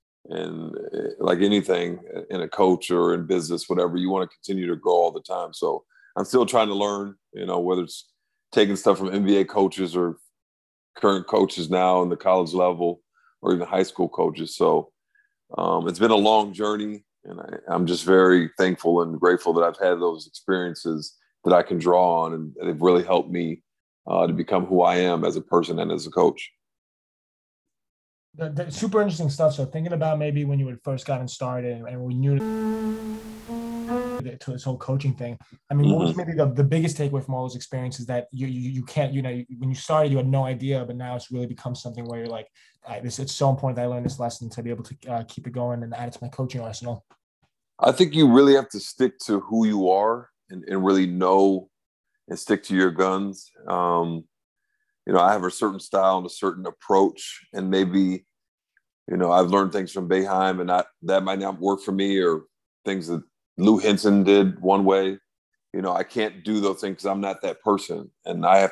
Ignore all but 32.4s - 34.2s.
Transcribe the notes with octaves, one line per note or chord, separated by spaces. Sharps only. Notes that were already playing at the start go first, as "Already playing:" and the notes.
Already playing: A3
A#3
B3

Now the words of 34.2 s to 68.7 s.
the, to this whole coaching thing. I mean, mm-hmm. what was mm-hmm. maybe the, the biggest takeaway from all those experiences that you, you, you can't, you know, you, when you started, you had no idea, but now it's really become something where you're like, this, it's so important that I learned this lesson to be able to uh, keep it going and add it to my coaching arsenal. I think you really have to stick to who you are and, and really know and stick to your guns. Um, you know, I have a certain style and a certain approach, and maybe you know, I've learned things from Boeheim, and not, that might not work for me, or things that Lou Henson did one way. You know, I can't do those things because I'm not that person, and I have